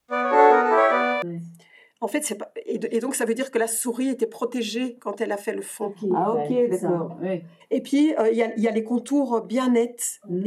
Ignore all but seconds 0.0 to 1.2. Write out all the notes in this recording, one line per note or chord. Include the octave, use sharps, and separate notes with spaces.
B3 D5
C#5
D4 F#4 A4
C#5
B3 A#4
A4
E4 G4
C#5
B3 D5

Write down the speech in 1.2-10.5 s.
En fait, c'est pas et, donc ça veut dire que la souris était protégée quand elle a fait le fond. Ah ok, d'accord. Et puis euh, il y, a, y, a les contours bien nets mm.